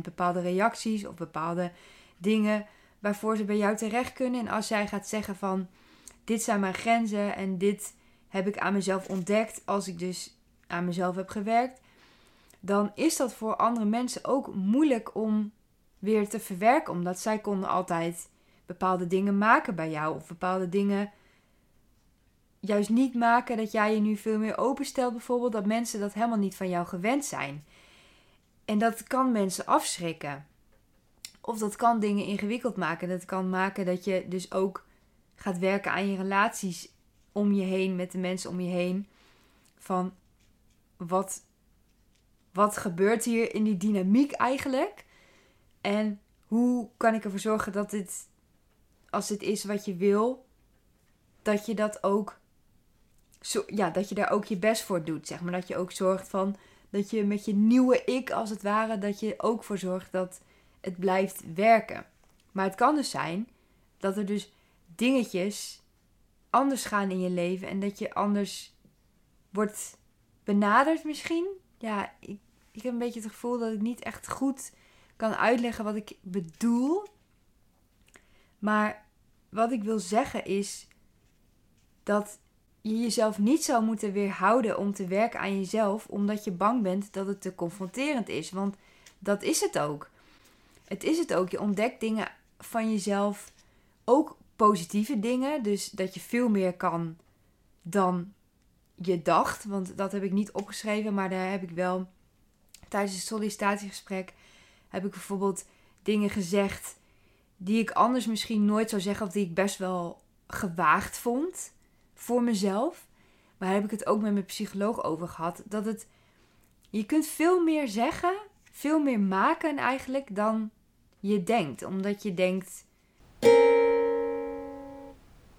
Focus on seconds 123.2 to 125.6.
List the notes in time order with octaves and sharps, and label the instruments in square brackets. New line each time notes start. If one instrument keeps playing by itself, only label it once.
[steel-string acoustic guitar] C4 C#4 A#4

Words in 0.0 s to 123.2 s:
Bepaalde reacties of bepaalde dingen waarvoor ze bij jou terecht kunnen. En als jij gaat zeggen van, dit zijn mijn grenzen en dit heb ik aan mezelf ontdekt als ik dus aan mezelf heb gewerkt. Dan is dat voor andere mensen ook moeilijk om weer te verwerken. Omdat zij konden altijd bepaalde dingen maken bij jou. Of bepaalde dingen juist niet maken dat jij je nu veel meer openstelt, bijvoorbeeld, dat mensen dat helemaal niet van jou gewend zijn. En dat kan mensen afschrikken. Of dat kan dingen ingewikkeld maken. Dat kan maken dat je dus ook gaat werken aan je relaties om je heen, met de mensen om je heen. Van wat, wat gebeurt hier in die dynamiek eigenlijk? En hoe kan ik ervoor zorgen dat dit, als dit is wat je wil, dat je dat ook zo, ja, dat je daar ook je best voor doet. Zeg maar. Dat je ook zorgt van dat je met je nieuwe ik, als het ware, dat je ook voor zorgt dat het blijft werken. Maar het kan dus zijn dat er dus dingetjes anders gaan in je leven en dat je anders wordt benaderd misschien. Ja, ik, ik heb een beetje het gevoel dat ik niet echt goed kan uitleggen wat ik bedoel. Maar wat ik wil zeggen is dat je jezelf niet zou moeten weerhouden om te werken aan jezelf, omdat je bang bent dat het te confronterend is. Want dat is het ook. Het is het ook. Je ontdekt dingen van jezelf, ook positieve dingen. Dus dat je veel meer kan dan je dacht. Want dat heb ik niet opgeschreven, maar daar heb ik wel tijdens het sollicitatiegesprek heb ik bijvoorbeeld dingen gezegd die ik anders misschien nooit zou zeggen of die ik best wel gewaagd vond voor mezelf. Maar daar heb ik het ook met mijn psycholoog over gehad. Dat het. Je kunt veel meer zeggen, veel meer maken eigenlijk dan je denkt. Omdat je denkt.